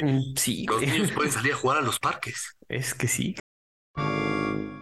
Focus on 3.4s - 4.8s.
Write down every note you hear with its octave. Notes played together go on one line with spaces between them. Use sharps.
G#1 D3 C#5 F5 D6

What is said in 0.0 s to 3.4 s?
Mm, sí. Los niños pueden salir a jugar a los parques. Es que sí.